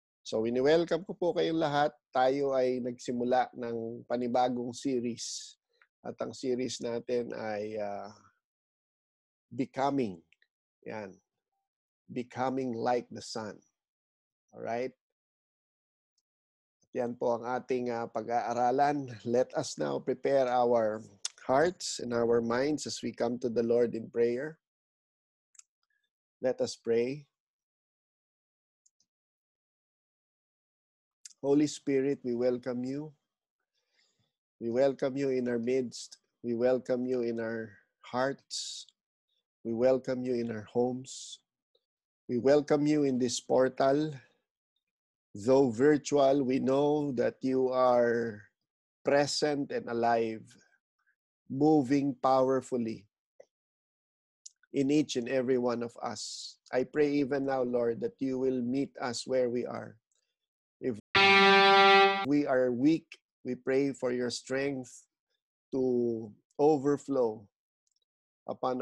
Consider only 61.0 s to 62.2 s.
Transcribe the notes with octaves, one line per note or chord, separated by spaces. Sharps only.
G3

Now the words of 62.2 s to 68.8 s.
we are weak, we pray for your strength to overflow upon